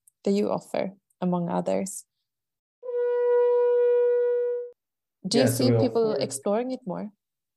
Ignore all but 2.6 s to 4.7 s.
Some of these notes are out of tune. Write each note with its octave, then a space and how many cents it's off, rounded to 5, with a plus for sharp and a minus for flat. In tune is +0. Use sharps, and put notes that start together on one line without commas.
B4 -30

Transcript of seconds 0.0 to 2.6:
that you offer among others.